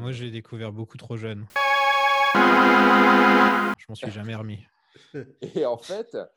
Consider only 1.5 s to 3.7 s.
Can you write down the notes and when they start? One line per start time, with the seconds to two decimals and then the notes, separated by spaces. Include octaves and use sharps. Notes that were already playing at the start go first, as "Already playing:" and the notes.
1.56 C#5 G#5
2.35 G#3 B3 C4 F4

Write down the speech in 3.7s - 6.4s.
Je m'en suis jamais remis. Et en fait,